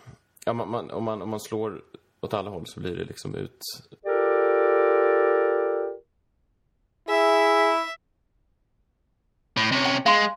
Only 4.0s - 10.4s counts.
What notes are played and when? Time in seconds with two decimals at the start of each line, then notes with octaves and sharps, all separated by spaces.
4.05 F4 G4 A4 A#4 D5
7.09 E4 G#4 E5
9.57 A2
9.72 C3 C#4
9.86 G5
10.06 G#3 F5 C6